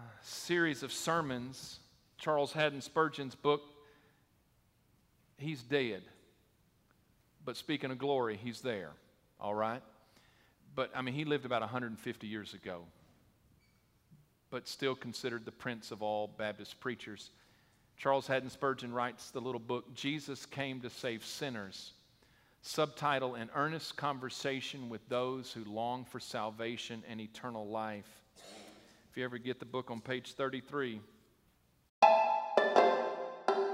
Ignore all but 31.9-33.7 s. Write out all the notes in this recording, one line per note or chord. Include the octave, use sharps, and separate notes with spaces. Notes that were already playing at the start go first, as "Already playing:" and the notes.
E5 G#5 A5
D5
F3 C5
G4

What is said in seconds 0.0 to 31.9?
series of sermons. Charles Haddon Spurgeon's book, he's dead. But speaking of glory, he's there, all right? But I mean, he lived about 150 years ago, but still considered the prince of all Baptist preachers. Charles Haddon Spurgeon writes the little book, Jesus Came to Save Sinners. Subtitle An Earnest Conversation with Those Who Long for Salvation and Eternal Life. If you ever get the book on page 33,